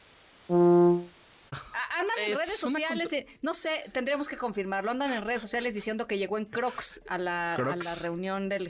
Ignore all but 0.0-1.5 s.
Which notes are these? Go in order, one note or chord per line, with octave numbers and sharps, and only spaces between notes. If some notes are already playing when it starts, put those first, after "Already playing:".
F3